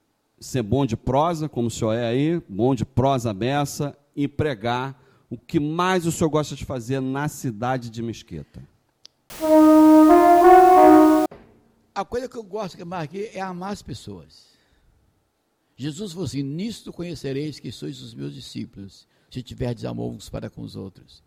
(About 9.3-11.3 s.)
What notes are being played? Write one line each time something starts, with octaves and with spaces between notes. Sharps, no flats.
D#4
F4
F#4
D#4